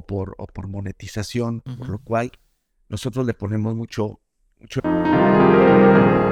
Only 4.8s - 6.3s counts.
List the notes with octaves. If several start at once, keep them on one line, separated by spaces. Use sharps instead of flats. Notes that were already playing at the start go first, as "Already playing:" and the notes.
F2 D#4
D#4
C3 D#3 G3 F4
G#4
F2 G4
A#4
C5
C3 D#3 G3 A#4
C5
A#4
A#1 G#4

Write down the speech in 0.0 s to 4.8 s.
por, o por monetización, por lo cual nosotros le ponemos mucho, mucho